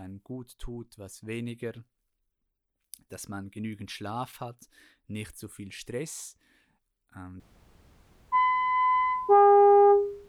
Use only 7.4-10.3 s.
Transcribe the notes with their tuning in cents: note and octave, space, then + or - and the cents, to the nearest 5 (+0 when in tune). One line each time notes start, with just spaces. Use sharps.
B5 +40
G#4 -45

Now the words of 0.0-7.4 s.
einem gut tut, was weniger, dass man genügend Schlaf hat, nicht zu viel Stress, ähm,